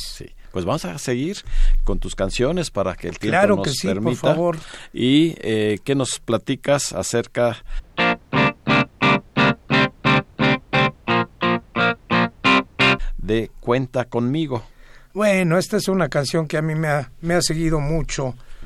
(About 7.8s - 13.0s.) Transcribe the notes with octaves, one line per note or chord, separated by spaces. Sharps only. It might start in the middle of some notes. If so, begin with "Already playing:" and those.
F3 A#3 D4
D2 C3 G3 A#3 D4
D2 C3 G3 A#3 D4
D2 C3 G3 A#3 D4
D2 C3 G3 A#3 D4
D2 C3 G3 C4
D2 C3 G3 C4
D2 C3 G3 C4
D2 C3 G3 C4
A#2 F3 A#3
A#2 F3 A#3
A#2 F3 A#3
A#2 F3 A#3
C2 C3 G3 C4 F4
C3 G3 C4 F4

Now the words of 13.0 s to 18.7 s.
de Cuenta conmigo. Bueno, esta es una canción que a mí me ha, me ha seguido mucho.